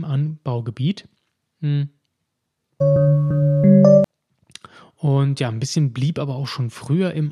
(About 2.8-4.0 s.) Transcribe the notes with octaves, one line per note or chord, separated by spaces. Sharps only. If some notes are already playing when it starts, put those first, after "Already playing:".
Already playing: D3 C#5
D3
D3
G3
D5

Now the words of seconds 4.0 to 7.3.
Und ja, ein bisschen blieb aber auch schon früher im